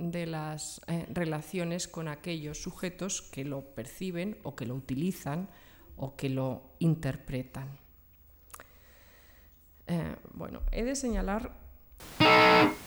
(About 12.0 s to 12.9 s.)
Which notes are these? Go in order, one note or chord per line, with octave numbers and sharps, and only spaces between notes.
D#4 A4